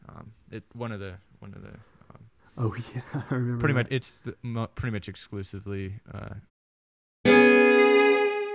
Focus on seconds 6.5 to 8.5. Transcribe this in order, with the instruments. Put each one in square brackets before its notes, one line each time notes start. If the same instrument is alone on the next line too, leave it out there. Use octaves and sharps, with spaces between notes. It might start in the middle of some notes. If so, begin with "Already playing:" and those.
[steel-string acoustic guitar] B3 C#4 [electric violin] G#4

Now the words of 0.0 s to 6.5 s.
Um, it one of the one of the. Um, Oh yeah, I remember. pretty much, it's the, mo- pretty much exclusively uh,